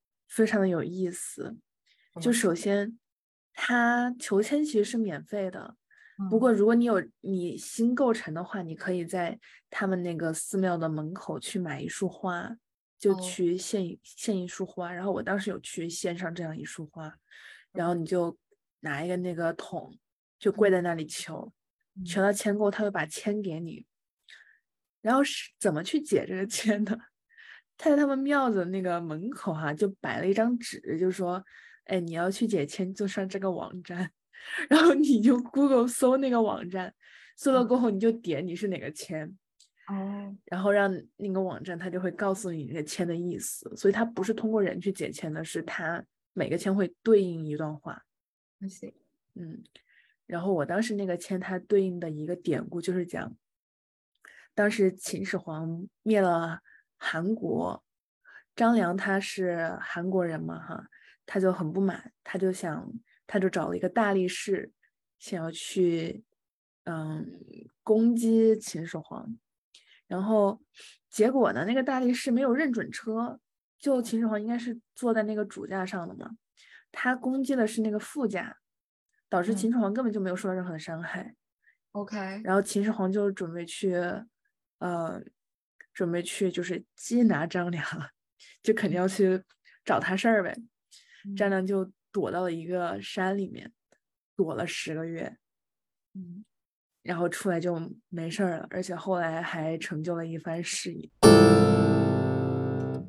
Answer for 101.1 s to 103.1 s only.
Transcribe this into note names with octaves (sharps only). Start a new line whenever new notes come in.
C2 G#2 E3 F3 A4 D6